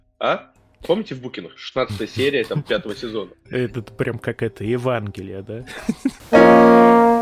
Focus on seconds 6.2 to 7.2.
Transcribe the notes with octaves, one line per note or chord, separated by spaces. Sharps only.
F3 A#3 C#4 D#5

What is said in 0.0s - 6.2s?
а? Помните в Букинах? 16 серия, там, пятого сезона. Это прям как это, Евангелие, да?